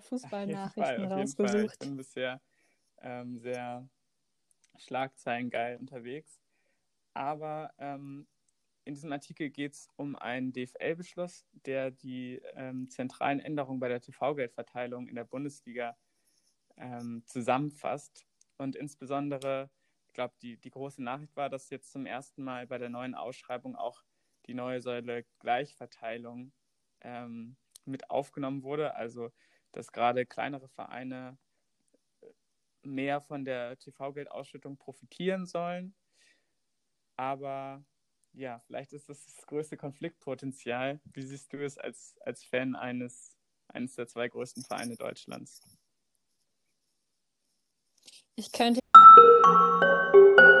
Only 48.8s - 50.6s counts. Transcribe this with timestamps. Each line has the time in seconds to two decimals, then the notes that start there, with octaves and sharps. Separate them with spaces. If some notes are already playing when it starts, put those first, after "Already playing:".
48.95 E6
49.17 A#4
49.44 C#6
49.82 C#5
50.14 G4
50.38 C5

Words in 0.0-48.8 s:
Fußballnachrichten rausgesucht? Ich bin bisher ähm, sehr Schlagzeilen geil unterwegs. Aber ähm, in diesem Artikel geht es um einen DFL-Beschluss, der die ähm, zentralen Änderungen bei der TV-Geldverteilung in der Bundesliga ähm, zusammenfasst. Und insbesondere, ich glaube, die, die große Nachricht war, dass jetzt zum ersten Mal bei der neuen Ausschreibung auch die neue Säule Gleichverteilung ähm, mit aufgenommen wurde. Also, dass gerade kleinere Vereine äh, mehr von der TV-Geldausschüttung profitieren sollen. Aber ja, vielleicht ist das das größte Konfliktpotenzial. Wie siehst du es als, als Fan eines, eines der zwei größten Vereine Deutschlands? Ich könnte